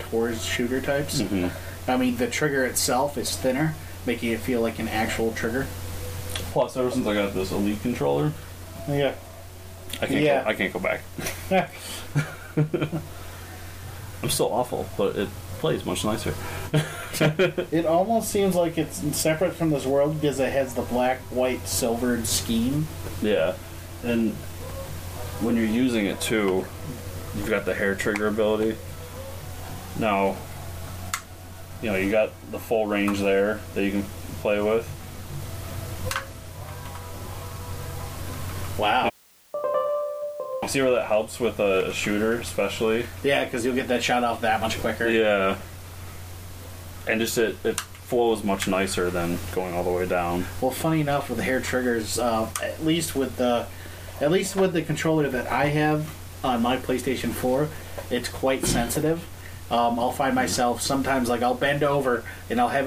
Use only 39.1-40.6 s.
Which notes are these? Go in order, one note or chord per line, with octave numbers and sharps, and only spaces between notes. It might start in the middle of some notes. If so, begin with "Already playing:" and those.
D5
C5
D5
C5